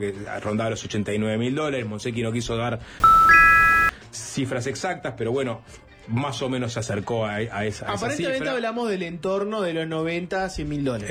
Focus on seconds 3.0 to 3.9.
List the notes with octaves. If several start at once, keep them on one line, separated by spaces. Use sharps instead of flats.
E6
G#6 B6 D#7